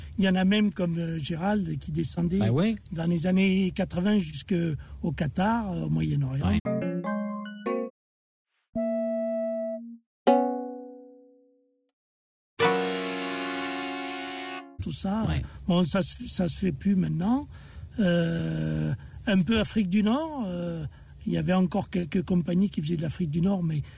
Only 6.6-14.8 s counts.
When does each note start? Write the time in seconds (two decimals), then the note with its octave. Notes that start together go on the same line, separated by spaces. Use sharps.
6.65 C3 F#3 A3 D#5
6.82 F3 C#4
7.04 G#3 C#5 D#5 C6 G6
7.45 F#6
7.66 A#3 C4 F#4 C5 C#6
8.75 A#3 E5
10.27 B3 C#4
12.60 F#3 C#4 F4 F#4 A#4 B4 D5 E5